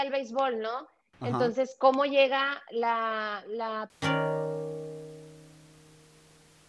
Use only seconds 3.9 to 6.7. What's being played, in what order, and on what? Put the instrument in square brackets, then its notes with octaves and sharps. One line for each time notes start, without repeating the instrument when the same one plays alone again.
[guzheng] D#3 C#4 A#4 D5